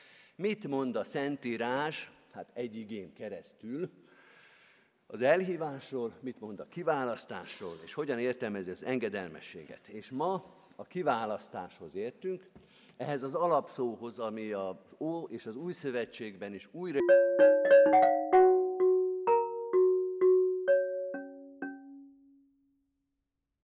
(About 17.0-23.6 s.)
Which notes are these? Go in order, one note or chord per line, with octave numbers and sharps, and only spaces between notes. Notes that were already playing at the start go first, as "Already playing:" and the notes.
Already playing: F4
C#5
D#4 C#5
D#5
C#5
D#4
F#5
F5
F#4 F#5
F#4
A#4 A#5
F#4
F#4
C#5
C#4
C#4